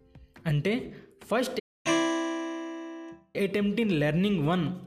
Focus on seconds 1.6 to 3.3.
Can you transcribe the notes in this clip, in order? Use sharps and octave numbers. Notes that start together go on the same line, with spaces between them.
C4 E4 C5 D5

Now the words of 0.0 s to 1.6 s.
అంటే first